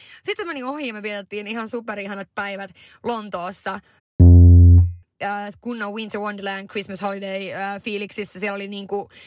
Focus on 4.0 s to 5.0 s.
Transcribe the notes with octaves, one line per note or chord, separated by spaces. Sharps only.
F2